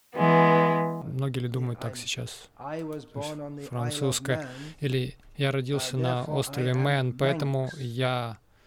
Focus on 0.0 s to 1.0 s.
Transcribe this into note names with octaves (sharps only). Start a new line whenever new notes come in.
E3 G#3 B3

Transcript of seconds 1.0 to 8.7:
многие ли думают так сейчас, французское, или я родился на острове Мэн, поэтому я